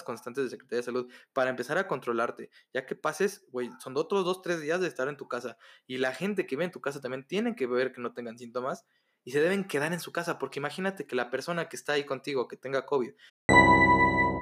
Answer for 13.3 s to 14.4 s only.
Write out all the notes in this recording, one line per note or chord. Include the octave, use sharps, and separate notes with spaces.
C2 F#2 B5 B6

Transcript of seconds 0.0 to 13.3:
constantes de Secretaría de Salud para empezar a controlarte, ya que pases, güey, son otros 2, 3 días de estar en tu casa y la gente que ve en tu casa también tiene que ver que no tengan síntomas y se deben quedar en su casa, porque imagínate que la persona que está ahí contigo, que tenga COVID,